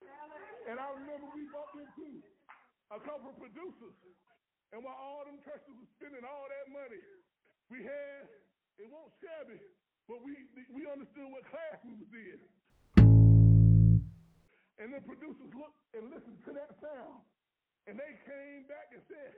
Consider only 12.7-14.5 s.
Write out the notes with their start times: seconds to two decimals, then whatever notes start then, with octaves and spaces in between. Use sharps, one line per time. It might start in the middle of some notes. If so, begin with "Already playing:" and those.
12.97 A1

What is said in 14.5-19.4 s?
And the producers looked and listened to that sound. And they came back and said,